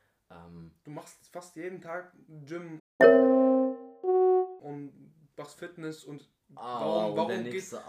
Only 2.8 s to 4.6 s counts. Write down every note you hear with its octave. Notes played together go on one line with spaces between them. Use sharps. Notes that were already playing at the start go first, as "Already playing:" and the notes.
C4 A#4 C#5 E5
F#4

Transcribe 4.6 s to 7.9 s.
und machst Fitness und Ah, warum, und warum, geht, nächste und